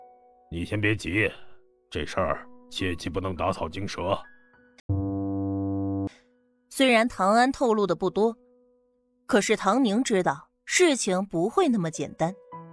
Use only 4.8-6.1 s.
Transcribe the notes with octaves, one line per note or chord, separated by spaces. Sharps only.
G2